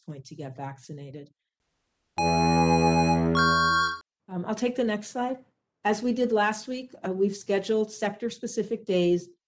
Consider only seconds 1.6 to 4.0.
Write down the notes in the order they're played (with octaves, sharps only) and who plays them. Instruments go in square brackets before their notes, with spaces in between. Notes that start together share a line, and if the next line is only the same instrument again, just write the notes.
[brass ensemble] E2 [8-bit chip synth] G#5
[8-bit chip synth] C#6 F6 G6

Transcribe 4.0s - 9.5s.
Um, I'll take the next slide. As we did last week, uh, we've scheduled sector specific days